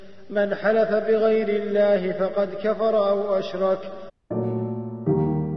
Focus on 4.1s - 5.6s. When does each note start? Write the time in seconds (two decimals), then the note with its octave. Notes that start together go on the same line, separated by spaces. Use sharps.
4.30 A#2 F#3 A3 D5
5.06 D#2 D#3 G3 A#3 G4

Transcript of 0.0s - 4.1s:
من حلف بغير الله فقد كفر أو أشرك.